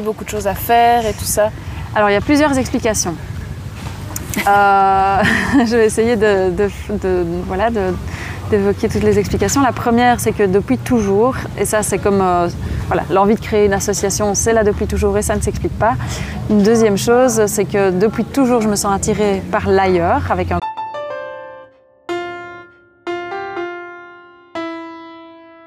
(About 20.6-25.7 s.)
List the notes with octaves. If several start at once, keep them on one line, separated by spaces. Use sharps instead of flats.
A5
A5
D5
C5
F4
F4
G4
F4
E4